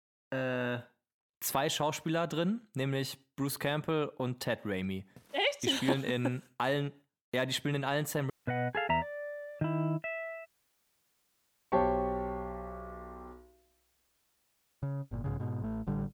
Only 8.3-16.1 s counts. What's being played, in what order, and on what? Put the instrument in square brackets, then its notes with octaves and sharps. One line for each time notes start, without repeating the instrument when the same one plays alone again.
[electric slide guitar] B2 B4 D#5 F#5
G#4 A4 F5
E2 E5 A#5
D5
D#3 E4
E5
[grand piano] B1 G4 C5 C#5 A5 C#6
[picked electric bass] C#3
G1 A#2
B1 G#2 C#3
G#2 B2
A1 A3
A1 D3 G3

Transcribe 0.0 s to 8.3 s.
äh, zwei Schauspieler drin, nämlich Bruce Campbell und Ted Raimi. Echt? Die spielen in allen, ja, die spielen in allen Sam